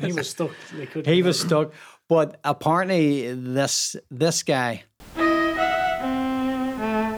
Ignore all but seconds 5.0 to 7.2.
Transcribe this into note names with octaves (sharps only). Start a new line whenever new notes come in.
E4 D#5
E5 F#5
C4
A3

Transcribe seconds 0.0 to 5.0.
he was stuck. They he was stuck. But apparently, this this guy,